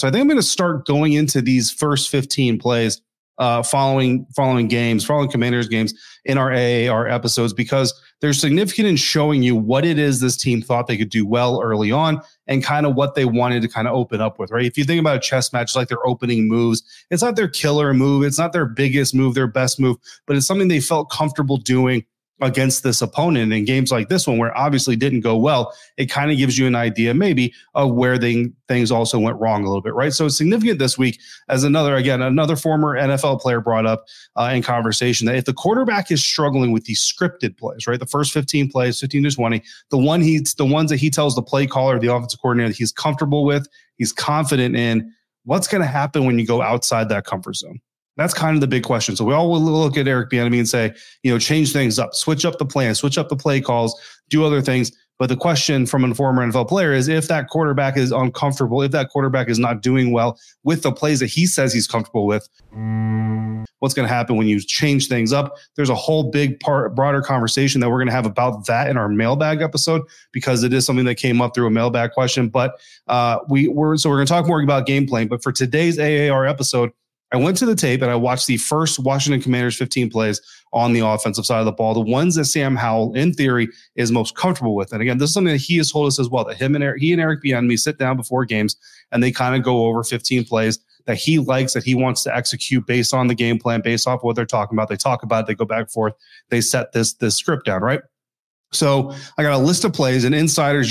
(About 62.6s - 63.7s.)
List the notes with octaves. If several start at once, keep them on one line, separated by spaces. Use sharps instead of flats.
A2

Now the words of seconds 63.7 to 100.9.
what's going to happen when you change things up? There's a whole big part, broader conversation that we're going to have about that in our mailbag episode because it is something that came up through a mailbag question. But uh, we were so we're going to talk more about game plan. But for today's AAR episode, I went to the tape and I watched the first Washington Commanders 15 plays on the offensive side of the ball, the ones that Sam Howell, in theory, is most comfortable with. And again, this is something that he has told us as well that him and Eric, he and Eric Bieniemy sit down before games and they kind of go over 15 plays that he likes, that he wants to execute based on the game plan, based off what they're talking about. They talk about it, they go back and forth, they set this this script down, right? So I got a list of plays and insiders.